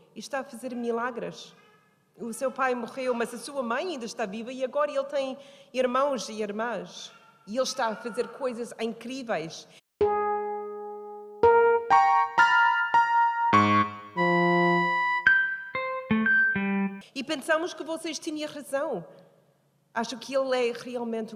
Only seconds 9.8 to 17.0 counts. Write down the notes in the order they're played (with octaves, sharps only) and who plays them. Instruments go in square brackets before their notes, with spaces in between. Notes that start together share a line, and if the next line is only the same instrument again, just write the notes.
[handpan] G#4
A#4
[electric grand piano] G5 A#5 C#6
A#5 B5 F6 A6
A#5
G#2 C#6
[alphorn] F3 [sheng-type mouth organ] B5
[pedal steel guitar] G6
C5
A3
G6
G3